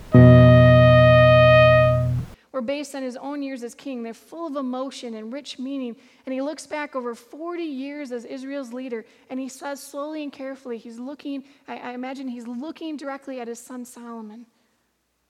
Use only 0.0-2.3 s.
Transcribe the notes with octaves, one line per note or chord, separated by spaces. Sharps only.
F2 B2 D#5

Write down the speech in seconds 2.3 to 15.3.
were based on his own years as king. They're full of emotion and rich meaning. And he looks back over 40 years as Israel's leader, and he says slowly and carefully, he's looking, I, I imagine he's looking directly at his son Solomon.